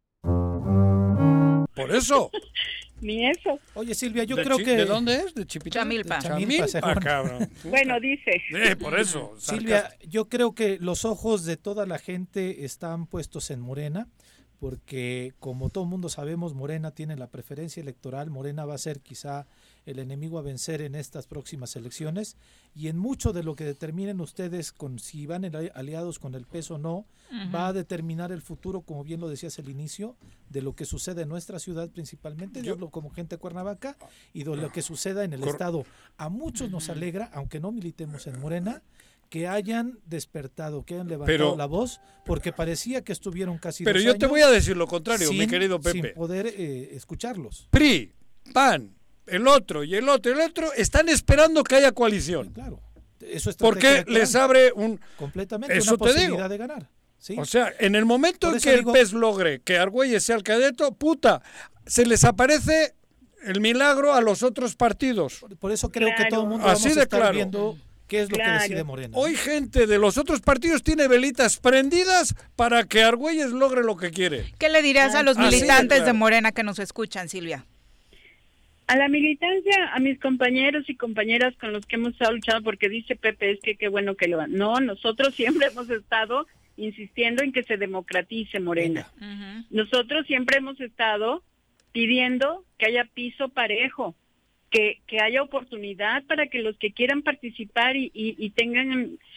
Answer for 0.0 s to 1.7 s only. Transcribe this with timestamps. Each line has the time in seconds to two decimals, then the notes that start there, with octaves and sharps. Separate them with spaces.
0.25 F2
0.62 G2 G3
1.17 D#3 C#4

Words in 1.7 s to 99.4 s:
Por eso. ni eso. Oye, Silvia, yo creo que... ¿De dónde es? ¿De Chipitán? Chamilpa. Chamilpa, cabrón. bueno, dice. Eh, por eso. Silvia, yo creo que los ojos de toda la gente están puestos en Morena porque como todo mundo sabemos, Morena tiene la preferencia electoral, Morena va a ser quizá el enemigo a vencer en estas próximas elecciones y en mucho de lo que determinen ustedes con si van aliados con el peso o no, va a determinar el futuro, como bien lo decías al inicio, de lo que sucede en nuestra ciudad principalmente, yo hablo como gente de Cuernavaca, y de lo que suceda en el Estado. A muchos nos alegra, aunque no militemos en Morena, que hayan despertado, que hayan levantado la voz, porque parecía que estuvieron casi Pero yo te voy a decir lo contrario, mi querido Pepe. Sin poder eh, escucharlos. PRI, PAN el otro y el otro y el otro están esperando que haya coalición. Claro. Eso es Porque les abre un completamente una posibilidad de ganar. O sea, en el momento en que el PES logre que Argüelles sea el cadeto, puta, se les aparece el milagro a los otros partidos. Por, eso creo que todo el mundo Así vamos a viendo qué es lo que decide Morena. Hoy gente de los otros partidos tiene velitas prendidas para que Argüelles logre lo que quiere. ¿Qué le dirías a los militantes de, Morena que nos escuchan, Silvia? A la militancia, a mis compañeros y compañeras con los que hemos estado luchando, porque dice Pepe, es que qué bueno que lo van. No, nosotros siempre hemos estado insistiendo en que se democratice Morena. Nosotros siempre hemos estado pidiendo que haya piso parejo, que, que haya oportunidad para que los que quieran participar y, y, tengan